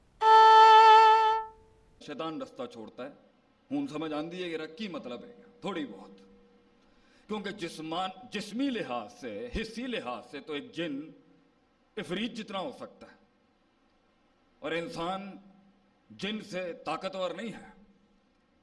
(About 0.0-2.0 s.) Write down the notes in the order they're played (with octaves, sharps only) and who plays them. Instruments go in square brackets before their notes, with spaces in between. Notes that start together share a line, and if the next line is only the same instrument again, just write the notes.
[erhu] A4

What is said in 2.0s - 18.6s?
شیطان رستہ چھوڑتا ہے۔ ہوں، سمجھ آندی ہے کہ رکی مطلب ہے۔ تھوڑی بہت۔ کیونکہ جسمان، جسمی لحاظ سے حصی لحاظ سے تو ایک جن افریت جتنا ہو سکتا ہے۔ اور انسان جن سے طاقتور نہیں ہے۔